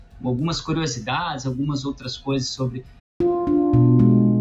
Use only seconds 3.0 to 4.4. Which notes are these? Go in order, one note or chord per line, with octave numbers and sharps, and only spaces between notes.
F4
D4
B2
G#3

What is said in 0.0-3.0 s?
algumas curiosidades, algumas outras coisas sobre